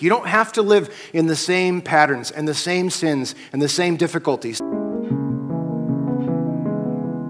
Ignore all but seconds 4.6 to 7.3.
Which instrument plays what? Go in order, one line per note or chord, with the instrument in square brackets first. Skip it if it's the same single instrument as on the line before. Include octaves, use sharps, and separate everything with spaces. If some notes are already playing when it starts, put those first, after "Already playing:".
Already playing: [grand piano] C#4 E4 G4
G#3
A#3
C#3
C#3
E3
A#3
C#3
B3
E3
D#4
G#3
B3
E3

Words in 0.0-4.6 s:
You don't have to live in the same patterns and the same sins and the same difficulties.